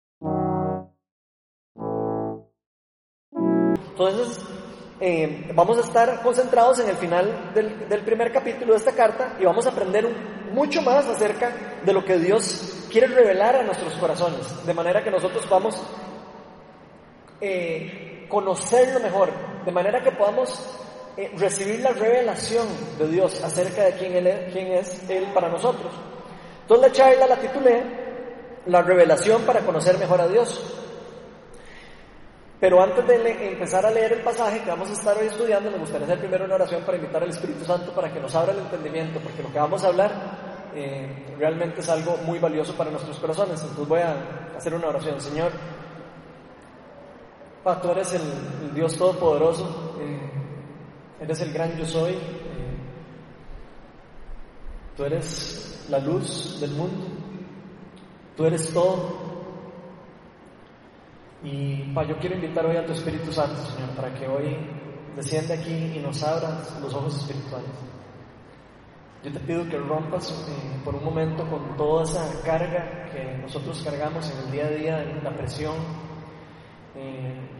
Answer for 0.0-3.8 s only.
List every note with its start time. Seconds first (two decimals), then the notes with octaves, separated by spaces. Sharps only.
0.22 F#2 D#3 F#3
1.78 A1 A2 E3
3.34 B2 F#3 A3 C#4 E4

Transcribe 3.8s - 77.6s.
Entonces, eh, vamos a estar concentrados en el final del, primer capítulo de esta carta y vamos a aprender mucho más acerca de lo que Dios quiere revelar a nuestros corazones, de manera que nosotros vamos eh, conocerlo mejor, de manera que podamos eh, recibir la revelación de Dios acerca de quién, él, quién es Él para nosotros. Entonces la charla la titulé La revelación para conocer mejor a Dios. Pero antes de empezar a leer el pasaje que vamos a estar hoy estudiando, me gustaría hacer primero una oración para invitar al Espíritu Santo para que nos abra el entendimiento, porque lo que vamos a hablar eh, realmente es algo muy valioso para nuestros corazones. Entonces voy a hacer una oración. Señor, tú eres el, Dios Todopoderoso, eh, eres el gran yo soy, eh, tú eres la luz del mundo, tú eres todo y pa, yo quiero invitar hoy a tu Espíritu Santo, Señor, para que hoy descienda aquí y nos abra los ojos espirituales. Yo te pido que rompas eh, por un momento con toda esa carga que nosotros cargamos en el día a día, la presión, eh,